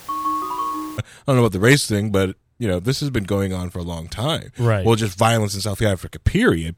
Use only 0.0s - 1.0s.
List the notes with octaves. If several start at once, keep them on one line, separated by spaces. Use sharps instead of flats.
D#4 C#6
D#4 C#6
F#4 D#6
B5
A#4 C#6
D#4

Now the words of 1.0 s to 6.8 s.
I don't know about the race thing, but you know, this has been going on for a long time. Right. Well, just violence in South Africa, period.